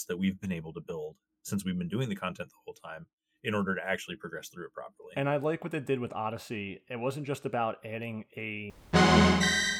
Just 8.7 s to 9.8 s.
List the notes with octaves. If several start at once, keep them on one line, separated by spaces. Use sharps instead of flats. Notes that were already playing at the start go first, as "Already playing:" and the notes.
E2 F#3 G#3 F#5 C6
G6 A#6 B6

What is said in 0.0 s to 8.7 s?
that we've been able to build since we've been doing the content the whole time in order to actually progress through it properly. And I like what they did with Odyssey. It wasn't just about adding a,